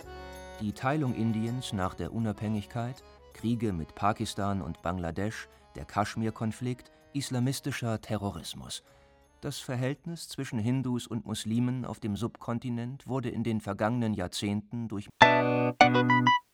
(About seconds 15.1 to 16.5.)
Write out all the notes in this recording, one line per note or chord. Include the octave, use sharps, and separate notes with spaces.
B2 B3 D4 E5 A5
B2 B3 D4 D5 F#5
F#4 B4
B5
B5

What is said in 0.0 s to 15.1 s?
Die Teilung Indiens nach der Unabhängigkeit, Kriege mit Pakistan und Bangladesch, der Kaschmir-Konflikt, islamistischer Terrorismus– das Verhältnis zwischen Hindus und Muslimen auf dem Subkontinent wurde in den vergangenen Jahrzehnten durch